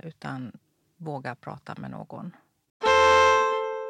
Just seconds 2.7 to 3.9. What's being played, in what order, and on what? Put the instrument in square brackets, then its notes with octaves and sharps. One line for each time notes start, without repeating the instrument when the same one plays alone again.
[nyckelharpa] A4 C5